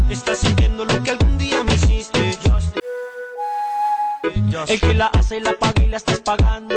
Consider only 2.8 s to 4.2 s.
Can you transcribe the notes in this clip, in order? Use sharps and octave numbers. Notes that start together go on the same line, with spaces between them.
B4
G#5